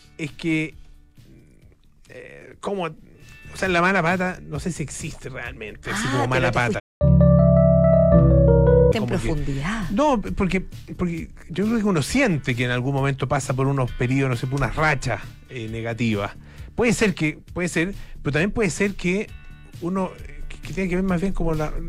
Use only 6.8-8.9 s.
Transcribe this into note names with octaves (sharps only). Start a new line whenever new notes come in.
D2 C#3 F3 D5
D5
E5
E5
E5
D#5
C2 C3 E3 D5
C#5
A#4
B4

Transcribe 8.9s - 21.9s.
en profundidad. no, porque, porque yo creo que uno siente que en algún momento pasa por unos periodos, no sé, por unas rachas eh, negativas. Puede ser que, puede ser, pero también puede ser que uno, que, tiene que ver más bien como, la,